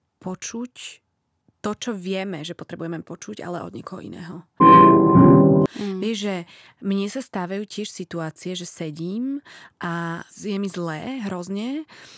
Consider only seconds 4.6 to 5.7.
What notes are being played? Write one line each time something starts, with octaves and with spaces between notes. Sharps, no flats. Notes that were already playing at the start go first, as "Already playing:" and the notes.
Already playing: E3 G3 C#4 C6
E3
G3 C#4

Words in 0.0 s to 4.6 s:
počuť to, čo vieme, že potrebujeme počuť, ale od niekoho iného.